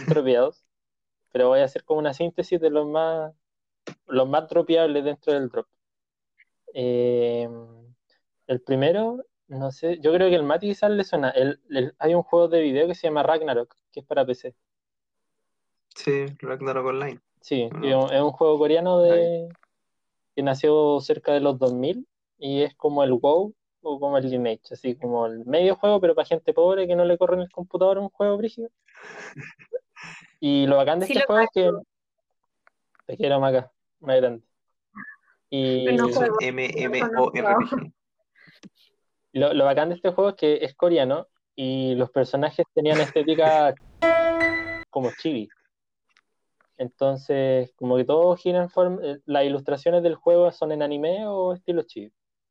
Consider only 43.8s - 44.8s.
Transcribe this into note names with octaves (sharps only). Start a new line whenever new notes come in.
E4
B6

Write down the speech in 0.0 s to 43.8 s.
dropeados, pero voy a hacer como una síntesis de los más, los más dropeables dentro del drop. Eh, el primero, no sé, yo creo que el Mati quizás le suena. El- el- hay un juego de video que se llama Ragnarok, que es para PC. Sí, Ragnarok Online. Sí, y es un- es un juego coreano de, que nació cerca de los 2000 y es como el WoW o como el Lineage, así como el medio juego, pero para gente pobre que no le corre en el computador un juego brígido. Y lo bacán de Sí, este juego es que te quiero Maca, más grande. Y no Es. MMORPG. lo, lo bacán de este juego es que es coreano y los personajes tenían estética